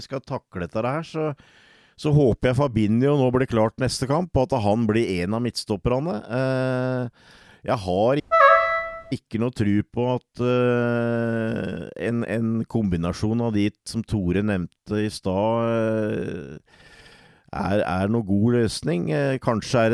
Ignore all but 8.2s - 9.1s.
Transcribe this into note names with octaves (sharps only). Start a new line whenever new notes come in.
E5
C#5
E5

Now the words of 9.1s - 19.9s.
ikke noe tro på at en, en, kombinasjon av de som Tore nevnte i stad, er, er noe god løsning. kanskje er